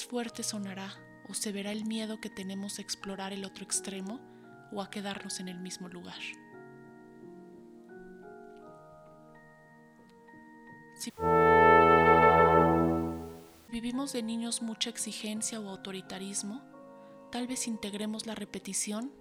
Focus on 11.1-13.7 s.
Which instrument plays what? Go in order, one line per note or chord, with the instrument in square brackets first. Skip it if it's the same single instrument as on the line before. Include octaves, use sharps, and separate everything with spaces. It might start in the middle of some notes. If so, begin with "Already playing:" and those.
[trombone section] E2 [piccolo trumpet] A4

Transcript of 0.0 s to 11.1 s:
fuerte sonará o se verá el miedo que tenemos a explorar el otro extremo o a quedarnos en el mismo lugar. Si